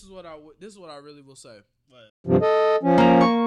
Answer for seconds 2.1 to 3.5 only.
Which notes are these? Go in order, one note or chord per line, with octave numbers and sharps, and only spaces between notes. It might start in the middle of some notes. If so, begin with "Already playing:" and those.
G2 C3 F3
A4 D#5
F3 C#4
A#3 A#4
C#6